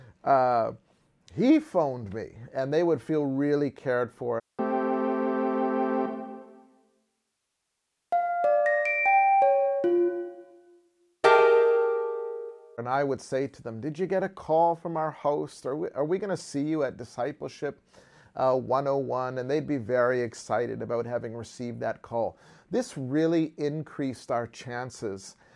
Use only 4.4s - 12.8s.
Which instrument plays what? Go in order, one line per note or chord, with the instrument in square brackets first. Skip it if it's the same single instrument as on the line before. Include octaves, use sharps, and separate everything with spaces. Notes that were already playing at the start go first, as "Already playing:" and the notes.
[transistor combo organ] A3 C4 G4
[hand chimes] F5
D5
A#6
D7
G5
C#5
F4
[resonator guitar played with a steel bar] G4 G#4 A#4 D#5 G5 A5